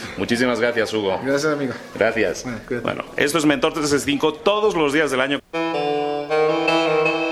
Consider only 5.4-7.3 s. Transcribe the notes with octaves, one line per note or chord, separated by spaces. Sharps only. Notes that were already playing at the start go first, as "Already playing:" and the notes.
E3
D3
D#3
E3
E3
D#3
E3